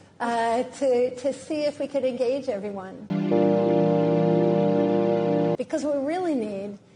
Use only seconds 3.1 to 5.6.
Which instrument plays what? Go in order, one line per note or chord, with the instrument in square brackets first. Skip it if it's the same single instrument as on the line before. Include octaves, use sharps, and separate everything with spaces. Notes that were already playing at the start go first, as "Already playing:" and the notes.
Already playing: [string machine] E3 G3 D4 F4
[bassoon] A#2